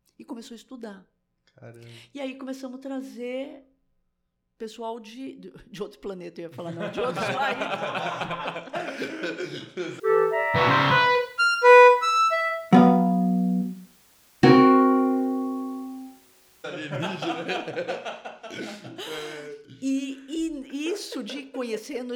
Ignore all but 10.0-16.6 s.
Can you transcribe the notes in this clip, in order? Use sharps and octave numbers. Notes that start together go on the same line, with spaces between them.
E3 G4 A4
D5 E5 A#5
E3 F#4
C#3 C5
B4
F6
B4
E6
E5
F#3 B3 F5
C4 F#4 A#4